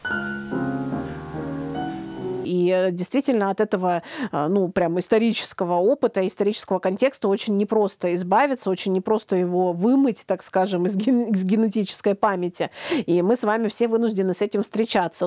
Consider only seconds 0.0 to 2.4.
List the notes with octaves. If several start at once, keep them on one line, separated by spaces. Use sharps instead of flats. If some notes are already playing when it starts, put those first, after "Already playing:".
F#6
C#2 F6
C#3 F3 C4
D#2
D#3 A#3 C#4
C2 F#5
C3 F#3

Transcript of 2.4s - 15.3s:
И действительно от этого, ну, прям исторического опыта, исторического контекста очень непросто избавиться, очень непросто его вымыть, так скажем, из с генетической памяти. И мы с вами все вынуждены с этим встречаться.